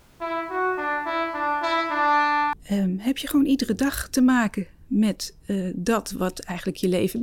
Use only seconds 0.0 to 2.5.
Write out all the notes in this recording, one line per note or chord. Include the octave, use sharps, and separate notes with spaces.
E4
F#4
D4
E4
D4
E4
D4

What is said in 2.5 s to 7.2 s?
um, heb je gewoon iedere dag te maken met uh, dat wat eigenlijk je leven